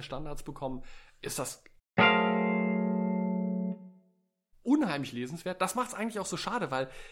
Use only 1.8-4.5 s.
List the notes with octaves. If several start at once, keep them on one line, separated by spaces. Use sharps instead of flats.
F#3 A3 G#4 A#4 C5 F5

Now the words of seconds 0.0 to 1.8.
Standards bekommen, ist das